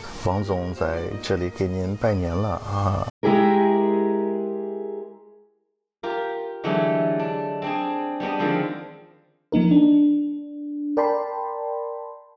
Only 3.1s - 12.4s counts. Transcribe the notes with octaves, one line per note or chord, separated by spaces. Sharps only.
G#3 E4 G4 G#4 A#4
F4 G4 A#4
D3 E3 F#3 G#3 A3 G4
D4
C4 D4 G#4
G3 B3 D4 D#5
D3 D#3 F3 G#3 C4
F3 A#3 D#4 A#4
D4
A#4 D5 G5 A5 B5 C6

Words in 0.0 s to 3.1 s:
王总在这里给您拜年了啊！